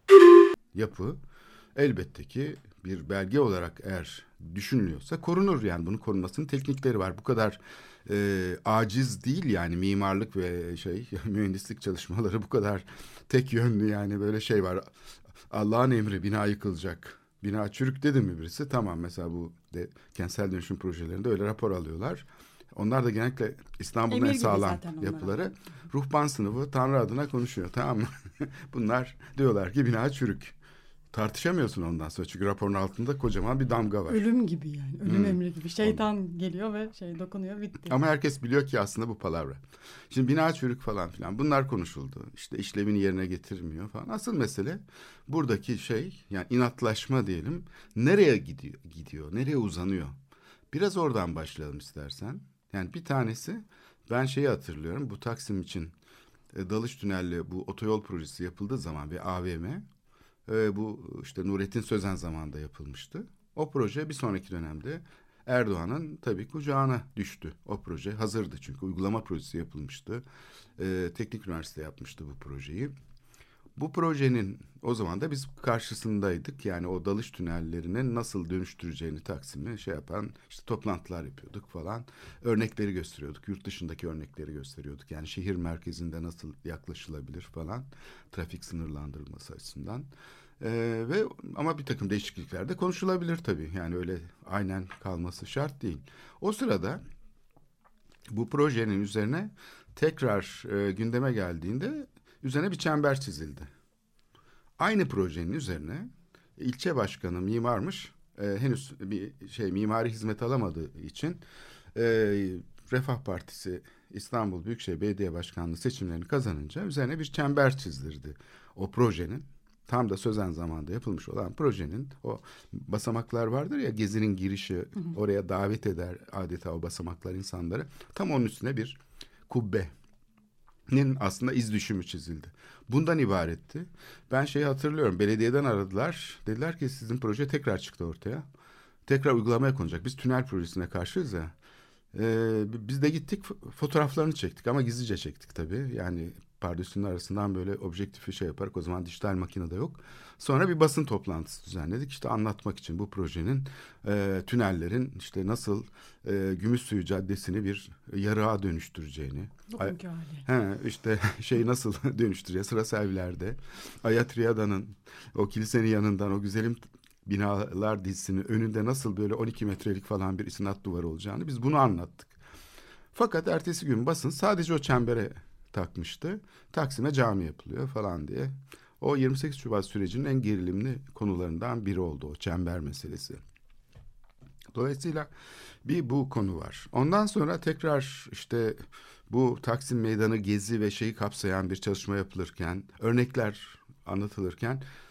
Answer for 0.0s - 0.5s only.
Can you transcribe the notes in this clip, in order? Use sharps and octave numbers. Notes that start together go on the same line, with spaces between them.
G4
F4